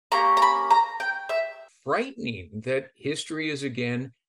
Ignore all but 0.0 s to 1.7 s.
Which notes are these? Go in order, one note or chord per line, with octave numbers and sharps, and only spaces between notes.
A#3 C#4 G4 A#5
A#5
B5
A#5
G5
E5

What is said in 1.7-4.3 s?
frightening that history is again